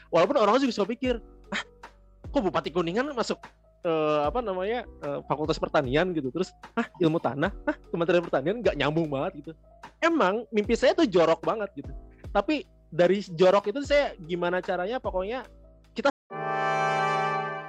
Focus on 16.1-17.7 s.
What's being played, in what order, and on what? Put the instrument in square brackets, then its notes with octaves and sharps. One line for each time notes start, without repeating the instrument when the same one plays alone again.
[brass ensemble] D#3 A3 G4 G#4 C5 D5